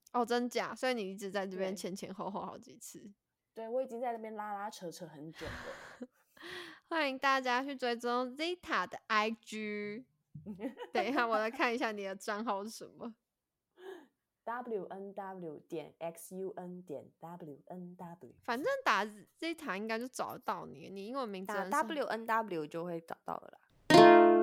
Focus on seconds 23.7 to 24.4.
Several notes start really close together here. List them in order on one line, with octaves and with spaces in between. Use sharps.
D#4 F4 A3